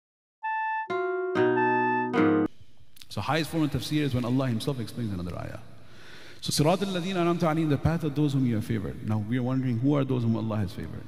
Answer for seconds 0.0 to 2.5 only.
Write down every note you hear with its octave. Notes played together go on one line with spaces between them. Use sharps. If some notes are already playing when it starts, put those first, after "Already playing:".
A5
F4 F#4
B2 D#4
A5
G#2 F3 B3 A#4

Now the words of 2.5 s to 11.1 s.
So highest form of tafsir is when Allah Himself explains another ayah. So Sirat al-Ladina anamta alayhim, the path of those whom you have favored. Now we are wondering who are those whom Allah has favored.